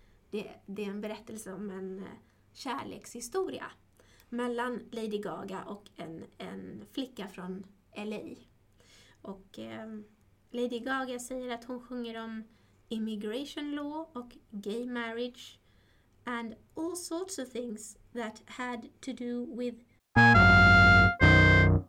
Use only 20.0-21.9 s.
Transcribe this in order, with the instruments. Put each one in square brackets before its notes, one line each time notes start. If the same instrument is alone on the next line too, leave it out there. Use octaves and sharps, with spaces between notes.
[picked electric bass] A#2 [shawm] G#5
[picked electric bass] G#1 F#2 [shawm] F5
[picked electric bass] B1 F#2 D#3 [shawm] C5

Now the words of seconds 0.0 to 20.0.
det, det är en berättelse om en eh, kärlekshistoria mellan Lady Gaga och en, en flicka från LA. Och eh, Lady Gaga säger att hon sjunger om immigration law och gay marriage and all sorts of things that had to do with